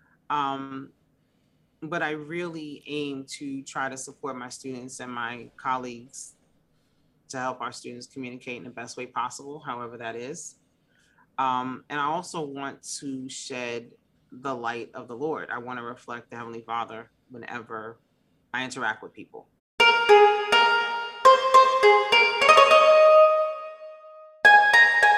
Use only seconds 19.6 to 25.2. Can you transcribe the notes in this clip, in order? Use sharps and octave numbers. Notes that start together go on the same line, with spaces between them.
A#4
G#4
A#4
C5
C5
G#4
A#4
C#5
D#5
C#5
D#5
G#5
A#5
G#5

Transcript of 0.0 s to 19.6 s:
Um, but I really aim to try to support my students and my colleagues to help our students communicate in the best way possible, however that is. Um, and I also want to shed the light of the Lord. I want to reflect the Heavenly Father whenever I interact with people.